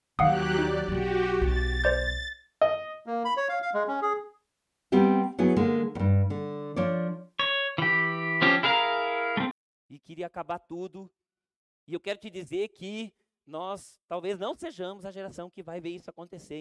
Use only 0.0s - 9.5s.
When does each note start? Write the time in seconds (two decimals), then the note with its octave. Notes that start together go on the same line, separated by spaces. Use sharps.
0.19 D#2 F#3 G4 F5 F#5 D#6 F#6
0.58 D#4 D5
0.88 B1 F#3 F#4 G4
1.41 B1 A6
1.84 C5 D5 G6
2.61 D#5
3.06 A#3
3.25 B5
3.37 C#5
3.49 F5
3.62 F5
3.74 G#3
3.88 C#4
4.02 G#4
4.92 G3 B3 C4 G4 E5
5.39 F#3 B3 E4 G#4
5.56 D3 G#3 A#3
5.95 E2 G2
6.30 D3
6.76 F3 D4 C#5 D5
7.40 C#5
7.78 E3 G4
8.42 F3 C4 C#4 G4
8.63 E4 G#4 A#4 F5 A#5
9.37 A3 C4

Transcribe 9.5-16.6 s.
e queria acabar tudo. E eu quero te dizer que nós talvez não sejamos a geração que vai ver isso acontecer.